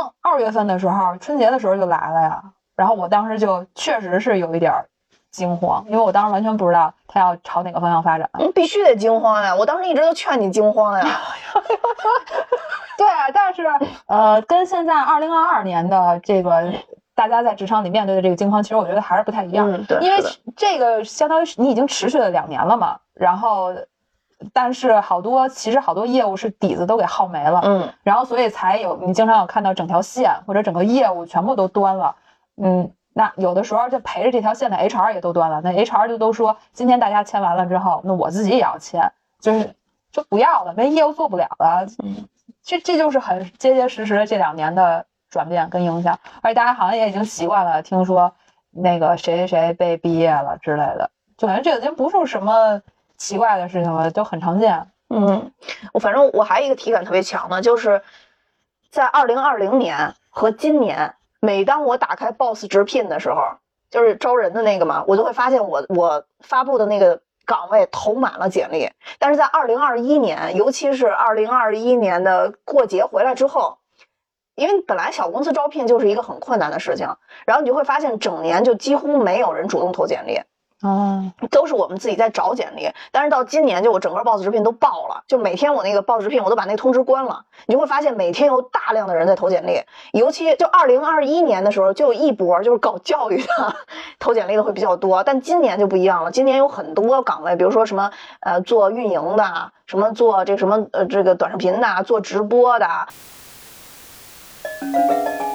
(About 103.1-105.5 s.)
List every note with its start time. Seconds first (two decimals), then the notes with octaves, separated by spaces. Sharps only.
104.65 D#5
104.82 C#4
104.94 D4 C5 F5
105.09 G#4 B4 E5 F#5
105.26 D#5 A5
105.40 G#4 G#5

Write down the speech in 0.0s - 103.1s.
二月份的时候，春节的时候就来了呀，然后我当时就确实是有一点。惊慌，因为我当时完全不知道他要朝哪个方向发展。嗯，必须得惊慌呀！我当时一直都劝你惊慌呀。对啊，但是呃，跟现在二零二二年的这个大家在职场里面对的这个惊慌，其实我觉得还是不太一样。嗯，对。因为这个相当于你已经持续了两年了嘛，然后，但是好多其实好多业务是底子都给耗没了。嗯。然后所以才有你经常有看到整条线或者整个业务全部都端了。嗯。那有的时候就陪着这条线的 HR 也都断了，那 HR 就都说今天大家签完了之后，那我自己也要签，就是 就不要了，没业务做不了了。这这就是很结结实实的这两年的转变跟影响，而且大家好像也已经习惯了听说那个谁谁谁被毕业了之类的，就感觉这已经不是什么奇怪的事情了，就很常见。嗯，我反正我还有一个体感特别强的，就是在二零二零年和今年。每当我打开 Boss 直聘的时候，就是招人的那个嘛，我就会发现我我发布的那个岗位投满了简历。但是在二零二一年，尤其是二零二一年的过节回来之后，因为本来小公司招聘就是一个很困难的事情，然后你就会发现整年就几乎没有人主动投简历，哦，都是我们自己在找简历。但是到今年，就我整个 Boss 直聘都爆了，就每天我那个 Boss 直聘我都把那个通知关了，你就会发现每天有大量的人在投简历，尤其就二零二一年的时候就有一波就是搞教育的投简历的会比较多，但今年就不一样了，今年有很多岗位，比如说什么呃做运营的，什么做这什么呃这个短视频的，做直播的，